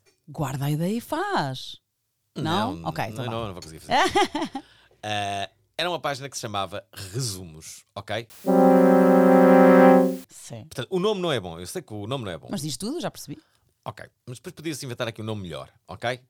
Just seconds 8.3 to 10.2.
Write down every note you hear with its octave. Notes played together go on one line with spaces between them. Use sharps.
F#3 G3 C4